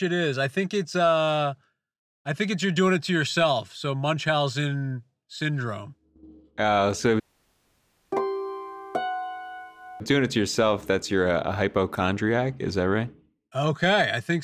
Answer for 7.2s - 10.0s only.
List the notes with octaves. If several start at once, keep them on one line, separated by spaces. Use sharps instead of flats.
G4 C6
F#5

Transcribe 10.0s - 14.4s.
doing it to yourself, that's your uh, a hypochondriac, is that right? Okay, I think